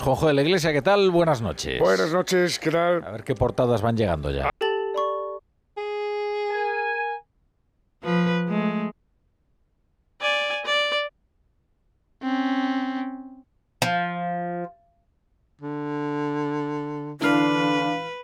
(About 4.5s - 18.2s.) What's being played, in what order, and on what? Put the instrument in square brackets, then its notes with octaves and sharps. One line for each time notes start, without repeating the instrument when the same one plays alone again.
[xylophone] G4 A4 G5 A5 A6 F#7
D5 B5 C#6
[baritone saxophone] G#4
[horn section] A#4 G#5
[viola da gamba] F3 B4
G#3 A3
[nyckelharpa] D5 G#5
D5
[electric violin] C4 C#4
[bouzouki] F3
[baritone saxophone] D3
[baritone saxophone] D3 [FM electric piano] E3 F5 [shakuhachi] D4 [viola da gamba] B4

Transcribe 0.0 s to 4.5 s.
Juanjo de la Iglesia, ¿qué tal? Buenas noches. Buenas noches, ¿qué tal? A ver qué portadas van llegando ya.